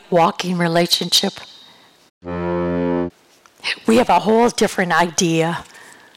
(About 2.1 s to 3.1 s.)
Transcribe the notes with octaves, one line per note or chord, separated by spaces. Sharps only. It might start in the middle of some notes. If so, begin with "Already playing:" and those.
F2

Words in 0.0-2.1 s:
walking relationship,